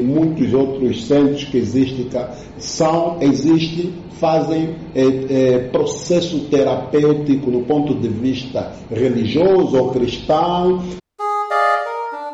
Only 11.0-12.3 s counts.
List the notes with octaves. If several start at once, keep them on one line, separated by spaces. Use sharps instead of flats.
G#4
G#4 D5 D#5 F5
A#4
D4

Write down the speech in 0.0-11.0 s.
muitos outros centros que existem cá são, existem, fazem é, é, processo terapêutico no ponto de vista religioso ou cristão